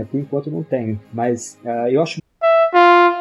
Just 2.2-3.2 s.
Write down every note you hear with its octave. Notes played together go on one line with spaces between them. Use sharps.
E5
F4